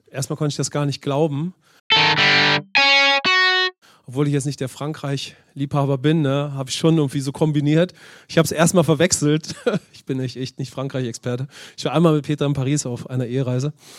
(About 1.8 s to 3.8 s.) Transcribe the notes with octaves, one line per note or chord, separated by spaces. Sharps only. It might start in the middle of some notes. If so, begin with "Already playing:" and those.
D#3 A4
D3 G3
C#5 G#5
F#4